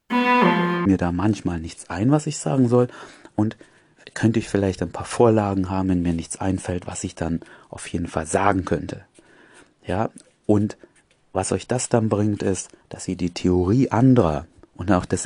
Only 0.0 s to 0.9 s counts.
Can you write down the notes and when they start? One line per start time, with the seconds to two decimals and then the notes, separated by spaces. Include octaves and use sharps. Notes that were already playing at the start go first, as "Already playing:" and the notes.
0.12 B3
0.44 F3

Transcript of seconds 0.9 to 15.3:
mir da manchmal nichts ein, was ich sagen soll? Und könnte ich vielleicht ein paar Vorlagen haben, wenn mir nichts einfällt, was ich dann auf jeden Fall sagen könnte. Ja, und was euch das dann bringt, ist, dass ihr die Theorie anderer und auch das